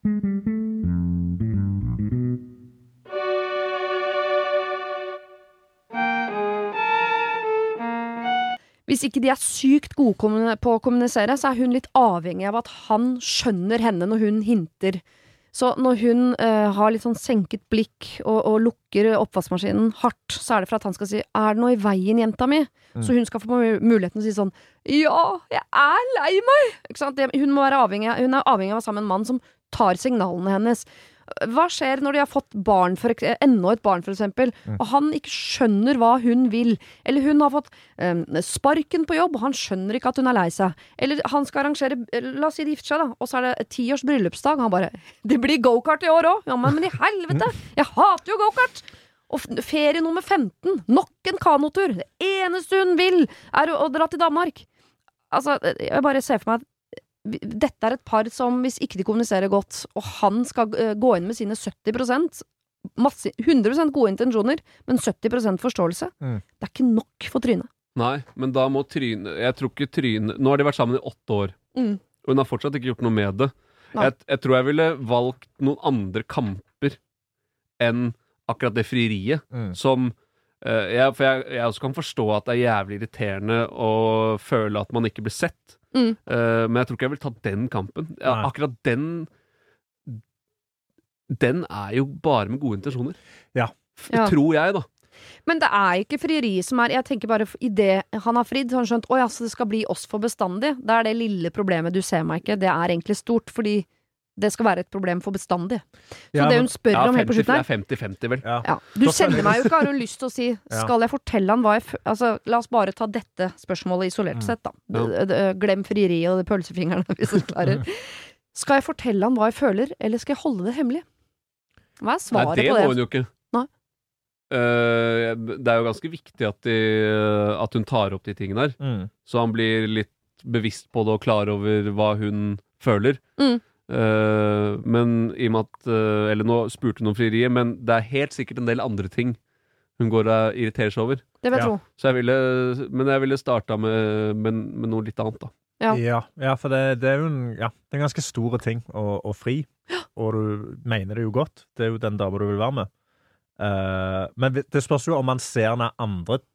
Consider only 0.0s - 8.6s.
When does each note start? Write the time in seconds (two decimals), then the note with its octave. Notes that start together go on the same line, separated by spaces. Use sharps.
0.05 G#3
0.23 G3
0.46 A3
0.83 F2
1.40 A2
1.53 G2
1.81 A#1
1.99 G#2
2.12 B2
3.12 F#4 D5
5.92 A#3 G5
6.31 G#3 G#4
6.75 A#4 A5
7.41 A4
7.78 A#3
8.24 F#5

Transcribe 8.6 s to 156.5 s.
Hvis ikke de er sykt gode på å kommunisere, så er hun litt avhengig av at han skjønner henne når hun hinter. Så når hun eh, har litt sånn senket blikk og, og lukker oppvaskmaskinen hardt, så er det for at han skal si 'er det noe i veien, jenta mi?' Mm. Så hun skal få muligheten til å si sånn 'ja, jeg er lei meg'. Det, hun, må være avhengig, av- hun er avhengig av å være sammen med en mann som tar signalene hennes. Hva skjer når de har fått barn, for, enda et barn eksempel, Mm. og han ikke skjønner hva hun vil? Eller hun har fått um, sparken på jobb, og han skjønner ikke at hun er lei seg. Eller han skal arrangere La oss si de gifter seg, da, og så er det ti års bryllupsdag, og han bare 'Det blir gokart i år òg!' Ja, men, men i helvete! Jeg hater jo gokart! Og ferie nummer 15, nok en kanotur! Det eneste hun vil, er å, å dra til Danmark! Altså, jeg bare ser for meg dette er et par som, hvis ikke de kommuniserer godt, og han skal eh, gå inn med sine 70 masse, 100% gode intensjoner, men 70 forståelse, Mm. det er ikke nok for Tryne. Nei, men da må Tryne Jeg tror ikke Tryne Nå har de vært sammen i åtte år, Mm. og hun har fortsatt ikke gjort noe med det. Jeg, jeg tror jeg ville valgt noen andre kamper enn akkurat det frieriet, Mm. som eh, jeg, For jeg, jeg også kan forstå at det er jævlig irriterende å føle at man ikke blir sett. Mm. Uh, men jeg tror ikke jeg vil ta den kampen. Ja, akkurat den Den er jo bare med gode intensjoner. Ja. F- Ja. Tror jeg, da. Men det er ikke frieriet som er Jeg tenker bare i det han har fridd, så har han skjønt Å ja, så det skal bli oss for bestandig. Det er det lille problemet, du ser meg ikke. Det er egentlig stort, fordi det skal være et problem for bestandig. Så Ja, det hun spør ja, om helt på slutten her Det er 50-50, vel. ja. Du kjenner meg jo ikke, har hun lyst til å si. Skal jeg fortelle han hva jeg Altså, la oss bare ta dette spørsmålet isolert Mm. sett, da. Glem frieriet og pølsefingrene, hvis du klarer. Skal jeg fortelle han hva jeg føler, eller skal jeg holde det hemmelig? Hva er svaret Nei, det på må det? hun jo ikke. Nei. Eh, det er jo ganske viktig at, de, at hun tar opp de tingene der. Mm. Så han blir litt bevisst på det og klar over hva hun føler. Mm. Eh, men i og med at uh, Eller nå spurte hun om frieriet, men det er helt sikkert en del andre ting hun går og irriterer seg over. Det vil jeg Ja. tro. Så jeg ville, men jeg ville starta med, med, med noe litt annet, da. Ja. ja, for det, det er jo en, ja, det er en ganske store ting å, å fri, og du mener det jo godt. Det er jo den dama du vil være med. Uh, men det spørs jo om man ser henne andre,